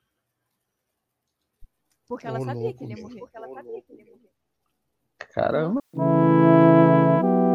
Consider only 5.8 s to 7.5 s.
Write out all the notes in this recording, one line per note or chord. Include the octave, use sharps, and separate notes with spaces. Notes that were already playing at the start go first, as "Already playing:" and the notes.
C#3 E3 A3 E4
F#3 B3 E4 G4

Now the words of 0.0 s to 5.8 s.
Porque ela sabia que ele ia morrer. Porque ela sabia que ele ia morrer. Caramba.